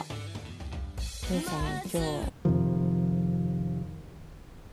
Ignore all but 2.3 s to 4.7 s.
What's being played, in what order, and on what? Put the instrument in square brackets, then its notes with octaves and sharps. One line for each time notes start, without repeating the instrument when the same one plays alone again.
[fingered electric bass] F2 C3 D#3 F3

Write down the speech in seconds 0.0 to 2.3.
ようさん今